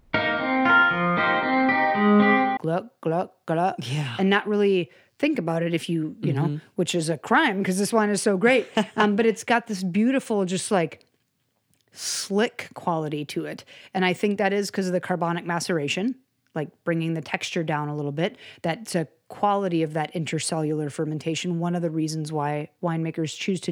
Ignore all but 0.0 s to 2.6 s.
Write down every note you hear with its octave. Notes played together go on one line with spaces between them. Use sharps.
A#3 D#4 A#4
C4
F4 A#4
F3
A#3 D#4 G4 C5
C4
D#4 G4
G#3
C4 G4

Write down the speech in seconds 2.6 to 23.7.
gluck gluck gluck Yeah. and not really think about it if you, you know, which is a crime because this wine is so great. um, but it's got this beautiful just like slick quality to it. And I think that is because of the carbonic maceration, like bringing the texture down a little bit. That's a quality of that intercellular fermentation. One of the reasons why winemakers choose to